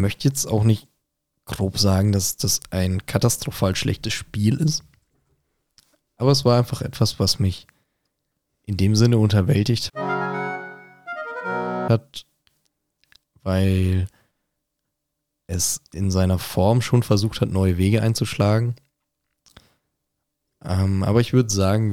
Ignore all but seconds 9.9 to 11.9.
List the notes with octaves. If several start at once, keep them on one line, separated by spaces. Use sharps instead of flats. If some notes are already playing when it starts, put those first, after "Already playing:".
C#3 F#3 D#5
F5
G#5
F#5
F5
D#5
A#4
B4
B2 F#3 A#4